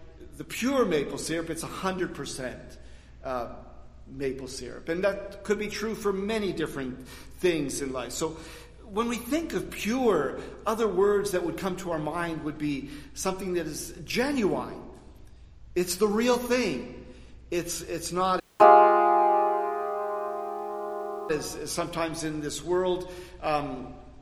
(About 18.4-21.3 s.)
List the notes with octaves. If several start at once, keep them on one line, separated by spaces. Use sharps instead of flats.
G#3 F4 G4 F5